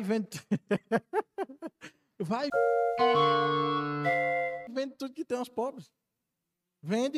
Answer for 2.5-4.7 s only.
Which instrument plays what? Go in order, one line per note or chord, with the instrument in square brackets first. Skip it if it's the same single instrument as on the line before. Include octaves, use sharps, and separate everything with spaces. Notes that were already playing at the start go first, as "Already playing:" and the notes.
[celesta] A#4 C#5 F6 [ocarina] F5
[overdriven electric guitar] B3 [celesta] A#4 C6 [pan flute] F#5
[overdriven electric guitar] D3 [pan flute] C#6
[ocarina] C5 [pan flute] F5 [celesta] B6